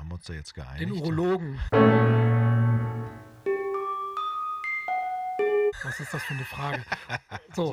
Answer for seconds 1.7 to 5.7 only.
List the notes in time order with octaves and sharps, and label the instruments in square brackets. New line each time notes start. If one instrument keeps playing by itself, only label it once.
[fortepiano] G#1 A3 C#4 [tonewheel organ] A#2
[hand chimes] G4
D6
D#6
C7
F#5
G#4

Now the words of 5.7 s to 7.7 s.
Was ist das für eine Frage? So.